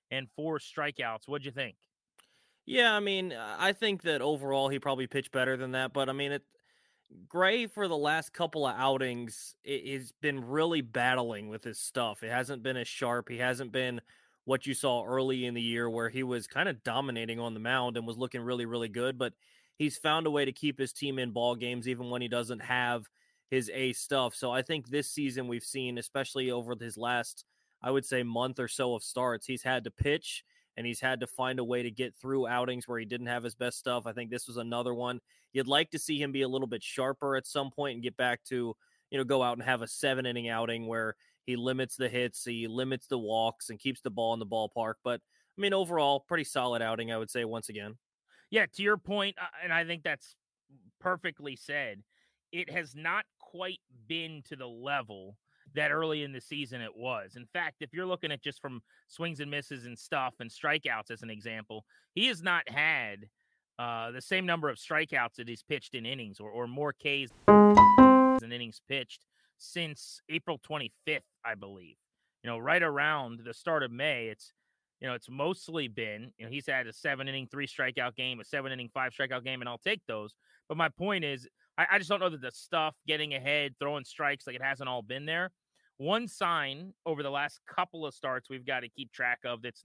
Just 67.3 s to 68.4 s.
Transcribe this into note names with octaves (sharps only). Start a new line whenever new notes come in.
G#3
B5
C4